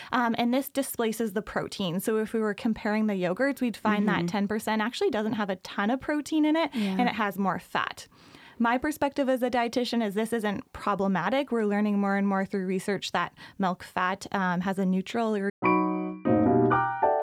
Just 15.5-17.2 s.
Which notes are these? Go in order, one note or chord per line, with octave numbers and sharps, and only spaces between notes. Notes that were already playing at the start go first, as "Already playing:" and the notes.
F#3 D#4 B5 C#6 D7
F#1 A2 C4 D#4
B2 G3 A#3 D#4 G4
G5 A#5 D6 F6 F#6
A4 D5 E5 F#5 G5 A5